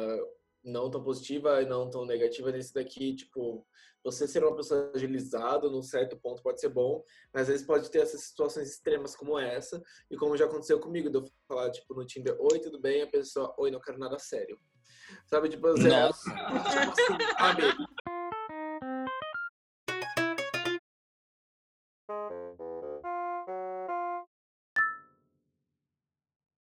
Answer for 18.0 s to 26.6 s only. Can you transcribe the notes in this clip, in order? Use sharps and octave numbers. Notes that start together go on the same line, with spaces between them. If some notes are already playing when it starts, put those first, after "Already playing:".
F4
A4
D#4
C4
C5
D#5
F6
F#4
G#5
E4
C#5
F4
F4
G#3
F2
E2
D2
F4
F#3
F4
E6 A6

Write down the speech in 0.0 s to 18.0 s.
não tão positiva e não tão negativa nesse daqui, tipo, você ser uma pessoa agilizada num certo ponto pode ser bom, mas às vezes pode ter essas situações extremas como essa, e como já aconteceu comigo, de eu falar, tipo, no Tinder, oi, tudo bem? A pessoa, oi, não quero nada sério. Sabe, tipo, você, Nossa. tipo assim, sabe?